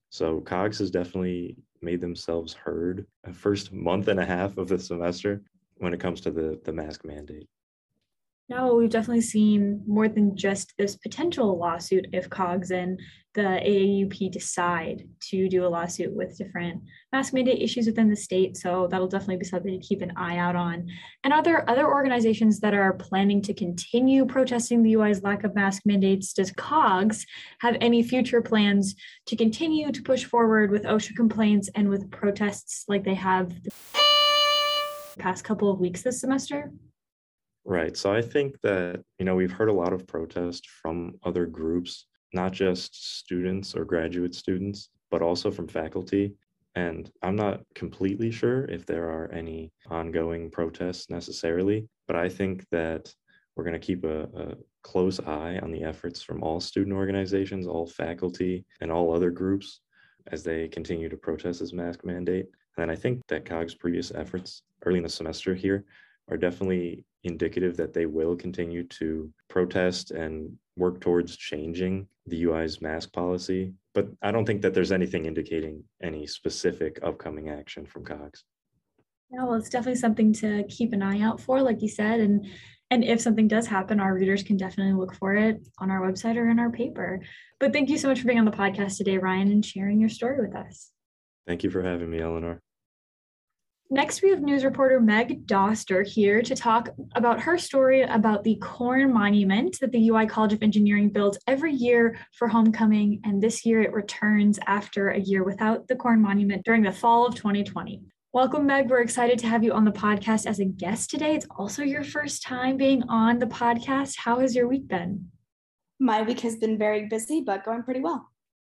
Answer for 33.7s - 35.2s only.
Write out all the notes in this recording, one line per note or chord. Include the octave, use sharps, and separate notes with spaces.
D5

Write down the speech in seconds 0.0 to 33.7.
So COGS has definitely made themselves heard the first month and a half of the semester when it comes to the, the mask mandate. No, we've definitely seen more than just this potential lawsuit if COGS and the AAUP decide to do a lawsuit with different mask mandate issues within the state. So that'll definitely be something to keep an eye out on. And are there other organizations that are planning to continue protesting the UI's lack of mask mandates? Does COGS have any future plans to continue to push forward with OSHA complaints and with protests like they have the